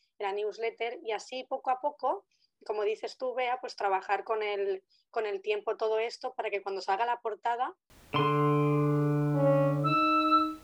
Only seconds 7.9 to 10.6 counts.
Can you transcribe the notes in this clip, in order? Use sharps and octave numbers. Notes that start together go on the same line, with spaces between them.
D3 G#4 C6
C#4
D#4 E6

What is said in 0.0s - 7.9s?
en la newsletter y así poco a poco, como dices tú, Bea, pues trabajar con el, con el tiempo todo esto para que cuando salga la portada